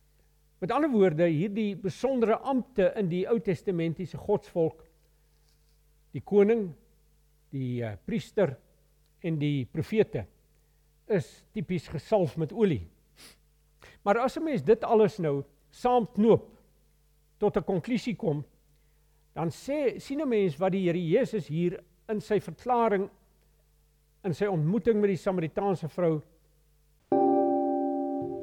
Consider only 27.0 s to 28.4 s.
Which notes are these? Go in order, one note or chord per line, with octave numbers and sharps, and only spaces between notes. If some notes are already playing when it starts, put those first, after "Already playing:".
C#4 F4 G4 D5 G5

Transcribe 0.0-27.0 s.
Met ander woorde, hierdie besondere ampte in die Ou Testamentiese godsvolk, die koning, die uh, priester en die profete is tipies gesalf met olie. Maar as 'n mens dit alles nou saamknoop tot 'n konklusie kom, dan sê sien 'n mens wat die Here Jesus hier in sy verklaring in sy ontmoeting met die Samaritaanse vrou